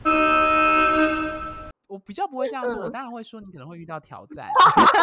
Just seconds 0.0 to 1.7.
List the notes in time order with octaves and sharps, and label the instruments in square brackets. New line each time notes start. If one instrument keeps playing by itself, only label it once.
[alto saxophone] D#4 [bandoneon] E6